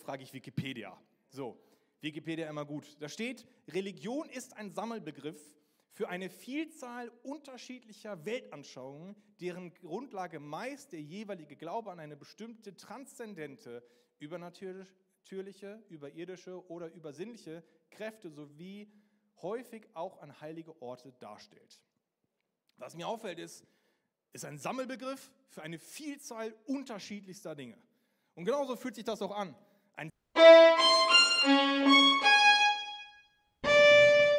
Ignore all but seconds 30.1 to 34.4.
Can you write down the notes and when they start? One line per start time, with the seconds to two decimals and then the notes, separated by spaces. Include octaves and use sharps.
30.36 E4
30.78 C6
31.10 F6
31.45 C#4
31.88 C#6
32.23 G#5
33.66 D5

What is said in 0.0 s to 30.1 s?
frage ich Wikipedia. So, Wikipedia immer gut. Da steht, Religion ist ein Sammelbegriff für eine Vielzahl unterschiedlicher Weltanschauungen, deren Grundlage meist der jeweilige Glaube an eine bestimmte transzendente, übernatürliche, überirdische oder übersinnliche Kräfte sowie häufig auch an heilige Orte darstellt. Was mir auffällt, ist, ist ein Sammelbegriff für eine Vielzahl unterschiedlichster Dinge. Und genauso fühlt sich das auch an. Ein